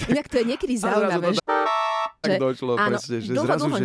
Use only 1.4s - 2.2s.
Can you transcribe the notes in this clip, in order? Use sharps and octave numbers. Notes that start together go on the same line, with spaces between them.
D#4 G4 A4 A#4 D5 D#5
E5 A5 A#5 C#6 D6 E6